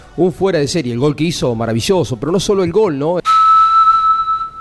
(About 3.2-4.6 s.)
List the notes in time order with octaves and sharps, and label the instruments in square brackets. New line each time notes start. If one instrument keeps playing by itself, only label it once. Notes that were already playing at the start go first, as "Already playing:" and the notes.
[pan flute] E6